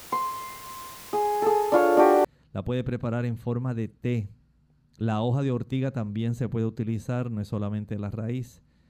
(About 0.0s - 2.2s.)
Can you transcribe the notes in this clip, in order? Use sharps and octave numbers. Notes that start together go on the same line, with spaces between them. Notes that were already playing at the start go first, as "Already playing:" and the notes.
C6
G#4
G#4 A4
D4 F4 C#5
D4 F#4 G4